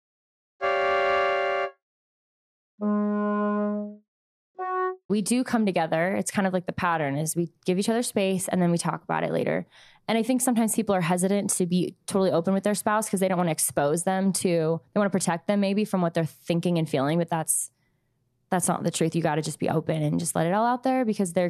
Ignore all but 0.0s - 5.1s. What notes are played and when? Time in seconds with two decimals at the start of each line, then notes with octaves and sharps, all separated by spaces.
0.62 G4 C#5 D5 F5
2.81 G#3
4.58 F#4